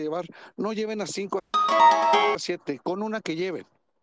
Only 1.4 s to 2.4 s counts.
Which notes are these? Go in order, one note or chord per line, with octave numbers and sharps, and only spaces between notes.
D#6
E4 G#4 C#5 C#6
A#5
G#5
E5
G#4 C#5 G5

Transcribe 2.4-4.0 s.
a siete, con una que lleven.